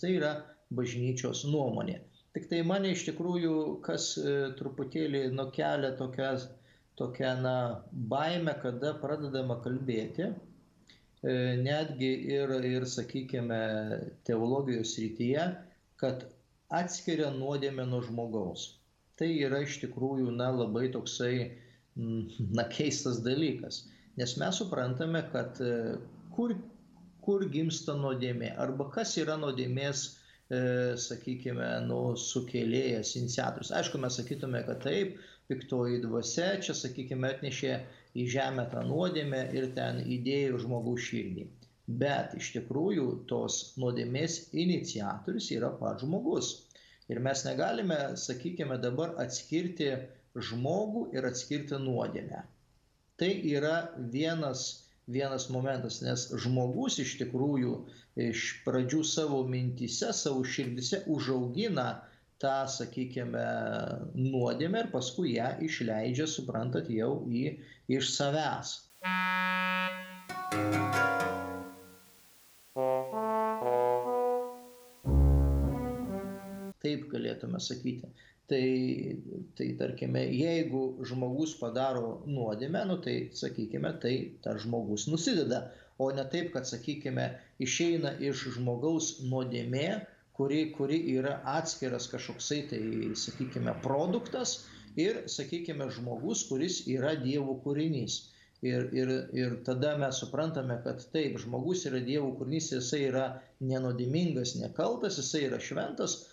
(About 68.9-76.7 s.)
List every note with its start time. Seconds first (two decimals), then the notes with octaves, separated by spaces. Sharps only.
69.03 F#3
70.29 F#4
70.52 G#2 C3
70.72 C#3 F#3 F#4
70.93 F4 A#4 B4 C#5 D5
71.20 F#2
72.77 C3
73.13 A3
73.62 B2
74.05 B3
75.05 C#2
75.70 B3
76.07 G3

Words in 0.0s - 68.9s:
Tai yra bažnyčios nuomonė. Tik tai mane iš tikrųjų, kas e, truputėlį nukelia tokią, tokią na, baimę, kada pradedama kalbėti, e, netgi ir, ir sakykime, teologijos rytyje, kad atskiria nuodėmę nuo žmogaus. Tai yra iš tikrųjų, na, labai toksai, na, keistas dalykas. Nes mes suprantame, kad e, kur, kur gimsta nuodėmė arba kas yra nuodėmės sakykime, nu, sukėlėjas, iniciatorius. Aišku, mes sakytume, kad taip, piktoji dvasia čia, sakykime, atnešė į žemę tą nuodėmę ir ten įdėjo žmogaus širdį. Bet iš tikrųjų tos nuodėmės iniciatorius yra pats žmogus. Ir mes negalime, sakykime, dabar atskirti žmogų ir atskirti nuodėmę. Tai yra vienas vienas momentas, nes žmogus iš tikrųjų iš pradžių savo mintise, savo širdise užaugina tą, sakykime, nuodėmę ir paskui ją išleidžia, suprantat, jau į, iš savęs.